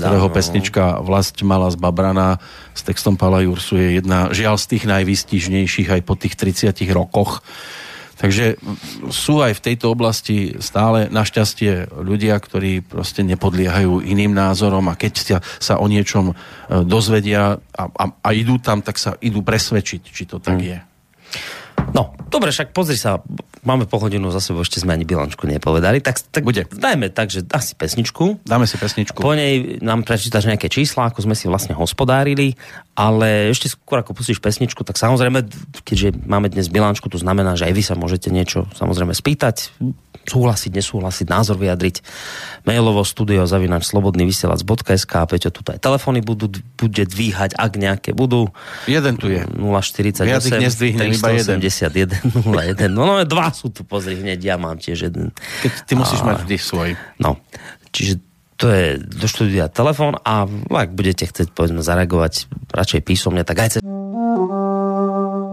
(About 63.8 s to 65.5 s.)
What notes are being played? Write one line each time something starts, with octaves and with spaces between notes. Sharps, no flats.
G3
A#3
F#3
G3